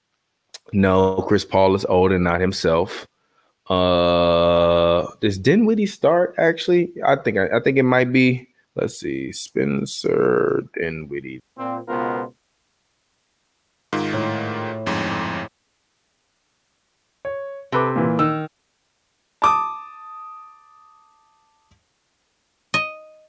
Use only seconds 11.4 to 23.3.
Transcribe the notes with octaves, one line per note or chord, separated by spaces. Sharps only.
A#2 C4
C#2 B2 B3 F4 A#4 C5
G#2 D#3 F4
A2
G1 F2 G#2
C#5
C3 A4 B4 D6
A#2 E3
D#3 E6
A5 D6 D#6
D#5